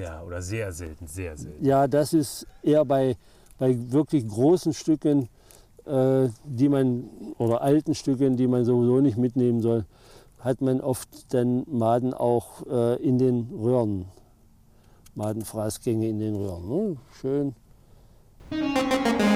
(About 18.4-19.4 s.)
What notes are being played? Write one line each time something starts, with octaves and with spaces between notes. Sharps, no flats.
D#4
C#4
C4
C4
A#3
G#3 C4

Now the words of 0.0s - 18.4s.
Ja, oder sehr selten, sehr selten. Ja, das ist eher bei, bei wirklich großen Stücken, die man, oder alten Stücken, die man sowieso nicht mitnehmen soll, hat man oft dann Maden auch äh, in den Röhren. Madenfraßgänge in den Röhren. Ne? Schön